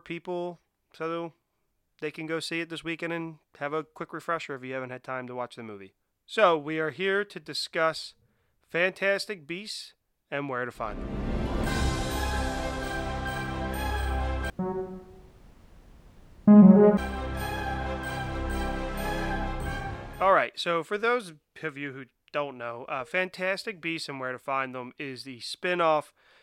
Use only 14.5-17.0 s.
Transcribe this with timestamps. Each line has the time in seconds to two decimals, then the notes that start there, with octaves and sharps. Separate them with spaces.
14.59 F#3
16.47 G#3
16.62 F#3
16.76 G#3